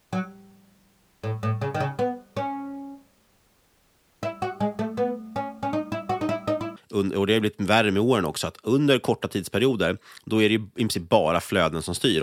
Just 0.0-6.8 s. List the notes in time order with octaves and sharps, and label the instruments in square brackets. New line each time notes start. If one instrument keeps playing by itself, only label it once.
[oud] F#3
A2
A2
C#3
D#3
C#3
B3
C#4
E4
F#4
G#3
A3
B3
C#4
C#4
D#4
E4
F#4
D#4
E4
D#4
E4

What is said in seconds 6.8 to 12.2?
och det har blivit värre med åren också, att under korta tidsperioder, då är det i princip bara flöden som styr.